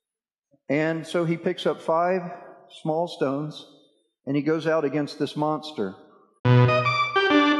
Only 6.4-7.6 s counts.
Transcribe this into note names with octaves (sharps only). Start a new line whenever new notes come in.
B2
D#5
D6
G4
D4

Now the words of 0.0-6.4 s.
And so he picks up five small stones, and he goes out against this monster.